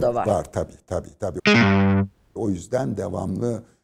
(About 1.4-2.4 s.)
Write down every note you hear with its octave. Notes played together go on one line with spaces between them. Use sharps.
G#3
A#2
G2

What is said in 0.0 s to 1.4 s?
da var. Var tabii tabii tabii.